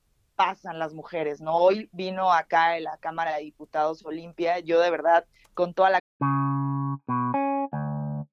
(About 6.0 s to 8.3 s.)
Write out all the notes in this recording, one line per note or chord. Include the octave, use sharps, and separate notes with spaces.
C#3
B2
C#4
D2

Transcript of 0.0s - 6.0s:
pasan las mujeres, ¿no? Hoy vino acá en la Cámara de Diputados Olimpia, yo de verdad, con toda la